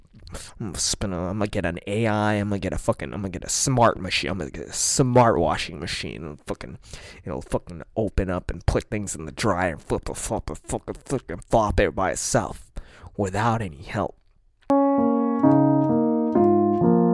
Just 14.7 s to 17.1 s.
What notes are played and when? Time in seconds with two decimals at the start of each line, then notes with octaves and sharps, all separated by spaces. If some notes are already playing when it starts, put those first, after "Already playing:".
Already playing: C#4
14.98 A#3
15.43 C#3 D#4
15.89 A#3
16.35 G#2 F4
16.81 F3 A#3